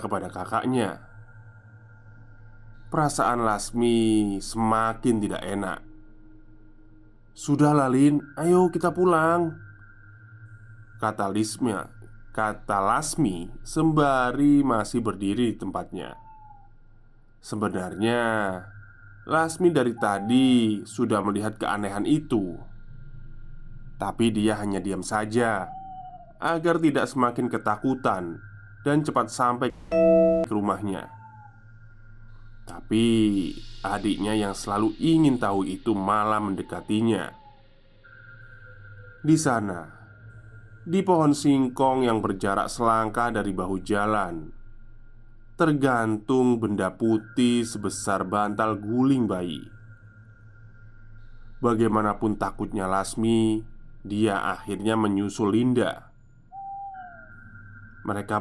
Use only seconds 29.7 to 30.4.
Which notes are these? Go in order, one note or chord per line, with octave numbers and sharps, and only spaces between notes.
F#3 E4 B4 E5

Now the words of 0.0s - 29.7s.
kepada kakaknya. Perasaan Lasmi semakin tidak enak. Sudah Lin, ayo kita pulang Kata Lismia Kata Lasmi sembari masih berdiri di tempatnya Sebenarnya Lasmi dari tadi sudah melihat keanehan itu. Tapi dia hanya diam saja Agar tidak semakin ketakutan Dan cepat sampai